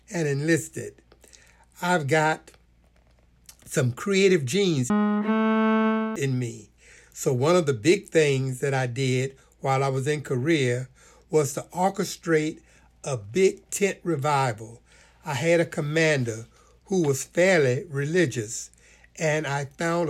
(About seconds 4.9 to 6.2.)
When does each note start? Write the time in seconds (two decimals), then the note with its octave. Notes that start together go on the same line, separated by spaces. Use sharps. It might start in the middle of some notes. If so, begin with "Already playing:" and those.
Already playing: G#3
5.24 A3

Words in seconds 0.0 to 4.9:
and enlisted. I've got some creative genes